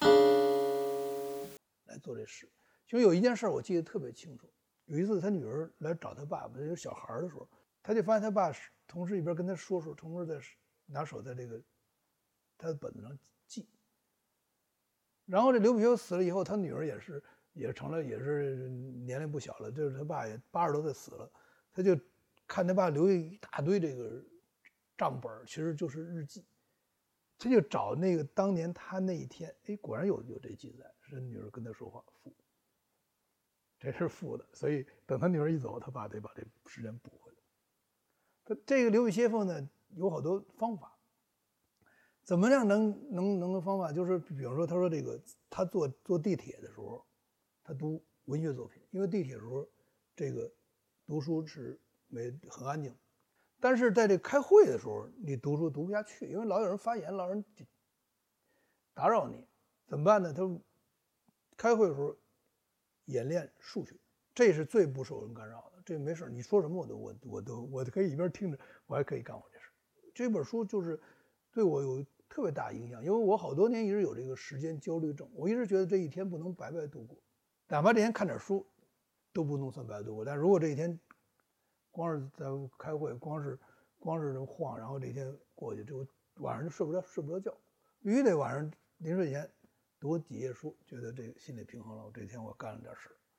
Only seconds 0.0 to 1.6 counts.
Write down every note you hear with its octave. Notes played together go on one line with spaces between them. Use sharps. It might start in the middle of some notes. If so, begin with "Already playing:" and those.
C#3 D4